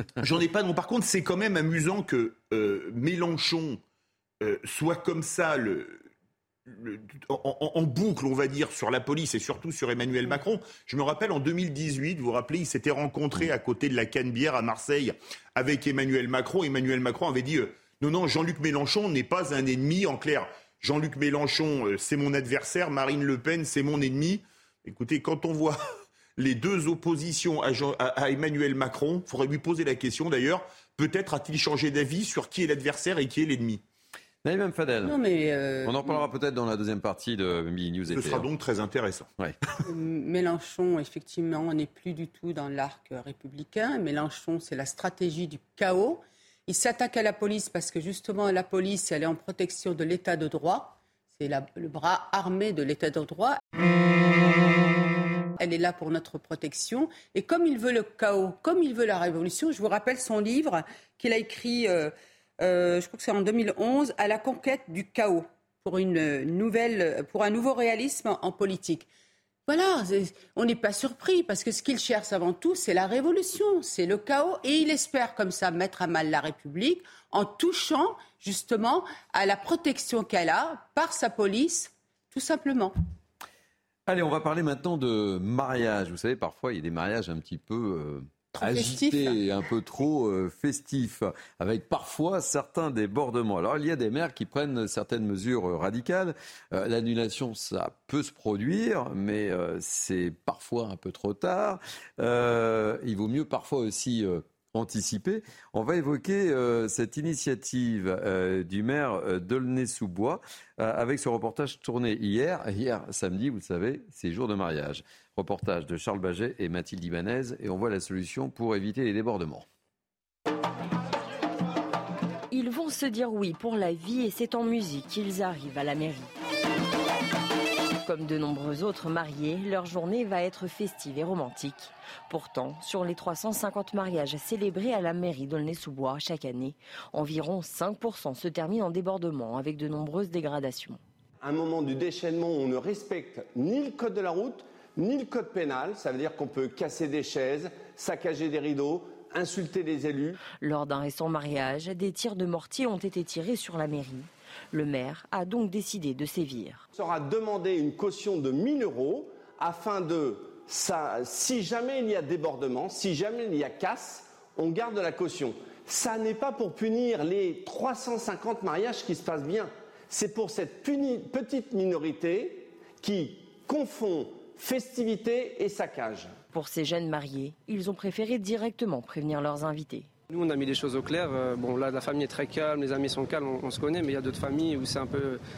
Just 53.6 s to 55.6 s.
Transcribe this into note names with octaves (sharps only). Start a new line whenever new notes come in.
E3 F3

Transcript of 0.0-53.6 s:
J'en ai pas, non. Par contre, c'est quand même amusant que euh, Mélenchon euh, soit comme ça, le, en, boucle, on va dire, sur la police et surtout sur Emmanuel Macron. Je me rappelle en 2018, vous vous rappelez, il s'était rencontré à côté de la Canebière à Marseille avec Emmanuel Macron. Emmanuel Macron avait dit non, non, Jean-Luc Mélenchon n'est pas un ennemi en clair. Jean-Luc Mélenchon, euh, c'est mon adversaire, Marine Le Pen, c'est mon ennemi. Écoutez, quand on voit les deux oppositions à, Emmanuel Macron, il faudrait lui poser la question d'ailleurs, peut-être a-t-il changé d'avis sur qui est l'adversaire et qui est l'ennemi? Naïm Fadel. Non, mais euh, On en parlera peut-être dans la deuxième partie de Midi News. Ce sera donc très intéressant. Mélenchon, effectivement, n'est plus du tout dans l'arc républicain. Mélenchon, c'est la stratégie du chaos. Il s'attaque à la police parce que justement la police, elle est en protection de l'état de droit. C'est le bras armé de l'état de droit.